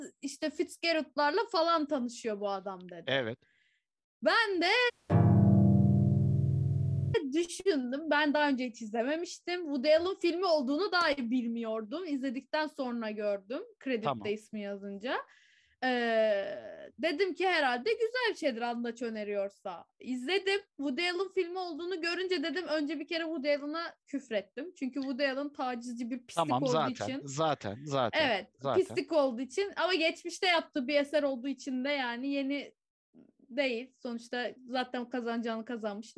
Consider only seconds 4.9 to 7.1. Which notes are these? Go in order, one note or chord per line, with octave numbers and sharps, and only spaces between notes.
G2 A#2 C#3 E3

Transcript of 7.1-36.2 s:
düşündüm. Ben daha önce hiç izlememiştim. Woody Allen filmi olduğunu dahi bilmiyordum. İzledikten sonra gördüm. Kreditte Tamam. ismi yazınca. Ee, dedim ki herhalde güzel bir şeydir Andaç öneriyorsa. İzledim. Woody Allen filmi olduğunu görünce dedim önce bir kere Woody Allen'a küfrettim. Çünkü Woody Allen tacizci bir pislik Tamam olduğu zaten. için. Zaten. Zaten. Evet, zaten. pislik olduğu için ama geçmişte yaptığı bir eser olduğu için de yani yeni değil. Sonuçta zaten kazanacağını kazanmış.